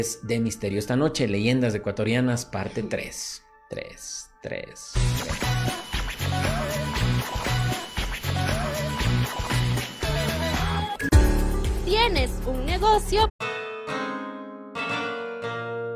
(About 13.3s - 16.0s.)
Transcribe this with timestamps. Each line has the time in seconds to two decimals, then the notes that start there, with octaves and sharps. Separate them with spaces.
13.40 A3 B3 A4 D#5
13.87 G#3 C4 C#4 D#4
14.75 A#3 C#4 A4 E5
14.89 F#3 A#3 D4 B4 D5
15.42 A#2 A#3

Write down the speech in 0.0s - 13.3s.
de Misterio. Esta noche, Leyendas Ecuatorianas, parte 3. 3, 3, Tienes un negocio,